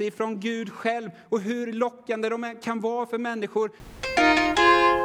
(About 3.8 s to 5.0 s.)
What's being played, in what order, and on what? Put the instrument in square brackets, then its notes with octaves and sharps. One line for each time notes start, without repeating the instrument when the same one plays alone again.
[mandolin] C5
[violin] D#4 [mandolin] F4 A#4
[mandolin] F4 A#4
[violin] F4 [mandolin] G#4 C5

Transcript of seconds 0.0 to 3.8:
ifrån Gud själv. Och hur lockande de kan vara för människor